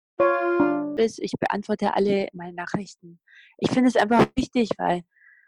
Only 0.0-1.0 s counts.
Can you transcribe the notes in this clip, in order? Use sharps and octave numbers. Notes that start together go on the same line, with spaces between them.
F4 C#5
D4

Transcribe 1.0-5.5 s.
ist, ich beantworte alle meine Nachrichten. Ich finde es einfach wichtig, weil